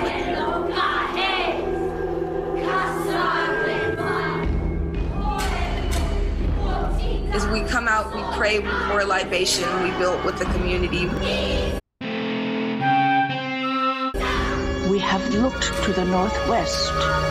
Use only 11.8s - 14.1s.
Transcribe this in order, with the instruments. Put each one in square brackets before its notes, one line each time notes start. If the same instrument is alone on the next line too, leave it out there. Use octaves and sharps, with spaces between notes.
[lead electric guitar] A3 C4
[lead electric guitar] C#3 [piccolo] G5
[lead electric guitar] C4
[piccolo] E6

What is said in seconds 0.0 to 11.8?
with you. As we come out, we pray, we pour libation, we build with the community.